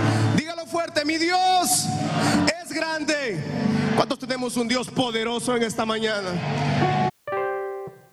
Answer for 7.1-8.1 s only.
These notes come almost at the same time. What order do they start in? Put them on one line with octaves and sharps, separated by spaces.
D5 G4 C5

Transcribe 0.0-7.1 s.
Dígalo fuerte, mi Dios es grande. ¿Cuántos tenemos un Dios poderoso en esta mañana?